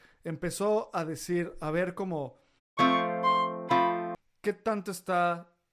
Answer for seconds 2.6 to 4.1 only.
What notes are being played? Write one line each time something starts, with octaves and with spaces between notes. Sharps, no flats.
F3 A3 C4 F4 C#6
C6
F3 A3 C4 F4 B5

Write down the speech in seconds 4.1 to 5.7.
qué tanto está